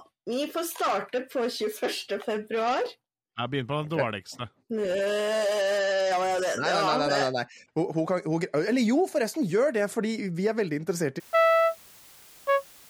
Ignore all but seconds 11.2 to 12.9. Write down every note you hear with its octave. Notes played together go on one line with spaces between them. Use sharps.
E5
C#5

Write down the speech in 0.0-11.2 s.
vi får starte på 21. februar. Jeg begynner på den dårligste. Nei, nei, nei. nei. Hun, kan, eller jo, forresten, gjør det, fordi vi er veldig interessert